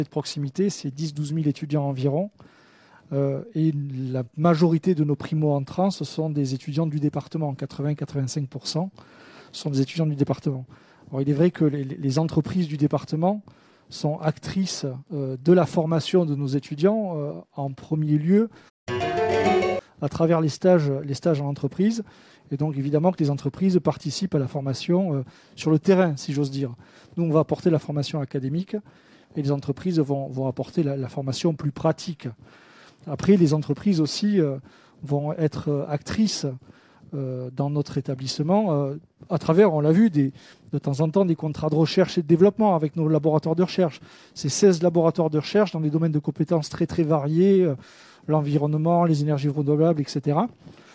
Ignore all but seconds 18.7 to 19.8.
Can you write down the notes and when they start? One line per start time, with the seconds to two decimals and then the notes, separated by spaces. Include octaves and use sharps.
18.88 B2
19.00 D#3 F4
19.17 A3
19.29 A3 D4 G4
19.44 G#3 F#4
19.62 C#5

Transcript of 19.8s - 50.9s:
à travers les stages, les stages en entreprise. Et donc évidemment que les entreprises participent à la formation euh, sur le terrain, si j'ose dire. Nous, on va apporter la formation académique et les entreprises vont, vont apporter la, formation plus pratique. Après, les entreprises aussi euh, vont être euh, actrices dans notre établissement à travers, on l'a vu, des, de temps en temps des contrats de recherche et de développement avec nos laboratoires de recherche. C'est 16 laboratoires de recherche dans des domaines de compétences très très variés l'environnement, les énergies renouvelables, etc.